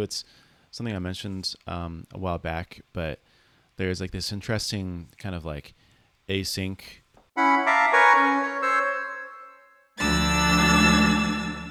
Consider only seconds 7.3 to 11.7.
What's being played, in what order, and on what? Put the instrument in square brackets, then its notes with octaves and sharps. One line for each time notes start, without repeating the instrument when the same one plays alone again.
[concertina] C#4 E4 F#5 B5
E5 F5 A5 A#5 D6
A#4 B4 C#5 G#5 A#5 C#6
C#4
C#5
C5 C#5 E6
[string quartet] D2 F3 A3 D4 E6 A6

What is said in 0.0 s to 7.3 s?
It's something I mentioned um, a while back, but there's like this interesting kind of like async,